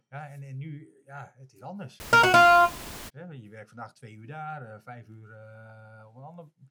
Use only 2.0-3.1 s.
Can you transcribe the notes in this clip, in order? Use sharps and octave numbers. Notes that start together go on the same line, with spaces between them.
A#4
F#4
F4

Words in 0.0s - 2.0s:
en, en nu, ja, het is anders.